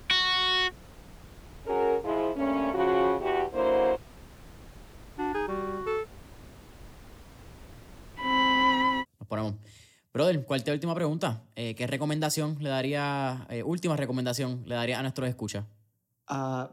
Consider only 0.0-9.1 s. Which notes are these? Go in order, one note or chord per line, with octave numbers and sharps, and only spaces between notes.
F#4
C#4 F#4 G#4 A#4
F3 G#3 E4
G2 A3 A#3 C#4
C#3 F3 F#4
E2 E3 F#4 G4
D3 F#3 A#3 E4 C5
D4 F#4
D#4 G#4
G3 F#4
A4
C4 B5